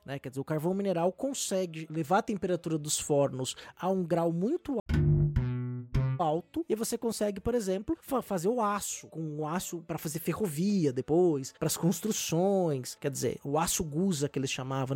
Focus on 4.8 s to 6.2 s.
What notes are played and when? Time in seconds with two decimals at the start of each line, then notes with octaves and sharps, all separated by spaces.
4.89 G1 D#2
5.36 B2
5.95 C3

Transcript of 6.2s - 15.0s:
alto e você consegue, por exemplo, fa- fazer o aço, com o aço para fazer ferrovia depois, para as construções. Quer dizer, o aço gusa que eles chamavam.